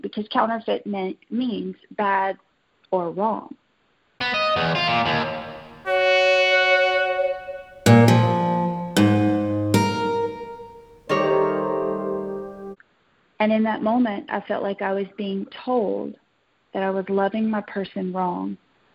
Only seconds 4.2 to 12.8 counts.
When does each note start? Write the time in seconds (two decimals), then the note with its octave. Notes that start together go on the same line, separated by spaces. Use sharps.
4.21 B3
4.34 D#5
4.56 E2
4.75 F4
4.87 A#2
5.06 D#2
5.87 F#4 C#5
7.86 A#2
8.08 F3
8.97 G#2
9.74 A#4
11.09 D#3 G3 A3 D#4 G4 A#4 C5 C#5